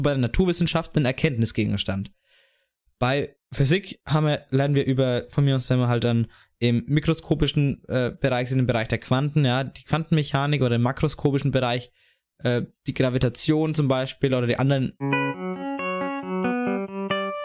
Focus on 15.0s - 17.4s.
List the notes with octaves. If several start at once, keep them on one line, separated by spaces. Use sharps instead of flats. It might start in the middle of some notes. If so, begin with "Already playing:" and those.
Already playing: C#3
C#4 B4
F#3
C#4
F#3 C#5
C#4
F#3
B3
G3
G3
G3 D5